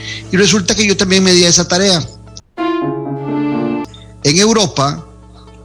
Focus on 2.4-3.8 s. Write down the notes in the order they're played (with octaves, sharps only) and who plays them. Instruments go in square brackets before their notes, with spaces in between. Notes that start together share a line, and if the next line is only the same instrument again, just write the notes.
[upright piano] E4 [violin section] F4
[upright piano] C#3
C#3
[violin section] D4
[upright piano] A3
A#2